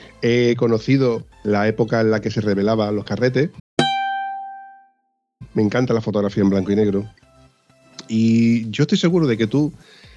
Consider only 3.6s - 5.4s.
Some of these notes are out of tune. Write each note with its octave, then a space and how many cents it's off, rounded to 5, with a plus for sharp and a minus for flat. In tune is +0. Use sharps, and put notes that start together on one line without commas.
G5 +0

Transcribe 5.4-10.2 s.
Me encanta la fotografía en blanco y negro. Y yo estoy seguro de que tú